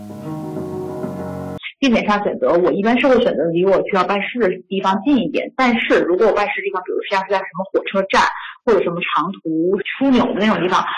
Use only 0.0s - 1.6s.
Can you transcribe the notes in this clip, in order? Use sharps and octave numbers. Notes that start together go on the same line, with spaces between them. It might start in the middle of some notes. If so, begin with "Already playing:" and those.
Already playing: G#2
F#1
D#3
F#3
F#2
F#3
F#1
F#2
F#1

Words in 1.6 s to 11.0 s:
地点上选择我一般是会选择离我需要办事的地方近一点。但是如果我办事的地方，比如像是在什么火车站。或者什么长途枢纽的那种地方，